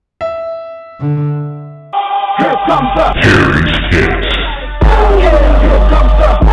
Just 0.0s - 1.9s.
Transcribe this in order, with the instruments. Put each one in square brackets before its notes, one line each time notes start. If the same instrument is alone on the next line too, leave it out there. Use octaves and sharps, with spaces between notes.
[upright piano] E5
[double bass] D3